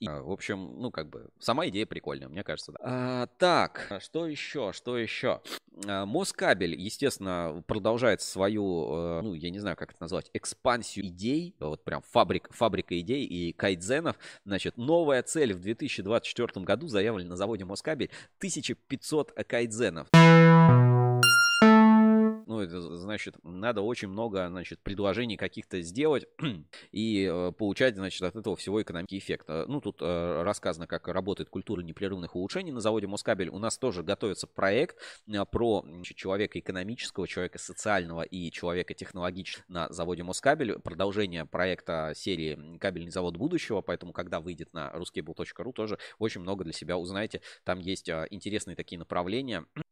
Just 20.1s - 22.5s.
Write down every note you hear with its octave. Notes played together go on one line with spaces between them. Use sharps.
E3
B2
F6
A3